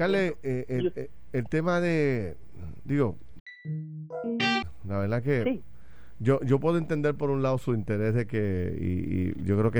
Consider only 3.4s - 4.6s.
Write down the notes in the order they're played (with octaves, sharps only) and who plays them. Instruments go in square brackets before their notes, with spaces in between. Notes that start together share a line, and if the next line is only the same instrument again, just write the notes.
[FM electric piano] B6
D#3
B4 E5 F5
A#3
[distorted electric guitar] G4